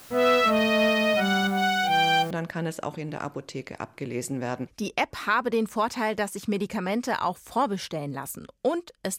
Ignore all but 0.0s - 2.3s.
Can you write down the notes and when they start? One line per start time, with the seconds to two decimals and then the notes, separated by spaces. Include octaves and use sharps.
0.12 B3 E5
0.46 A3 D#5
1.16 G3 F#5
1.50 F#5
1.85 E3 G5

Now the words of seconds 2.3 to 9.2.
dann kann es auch in der Apotheke abgelesen werden. Die App habe den Vorteil, dass sich Medikamente auch vorbestellen lassen und es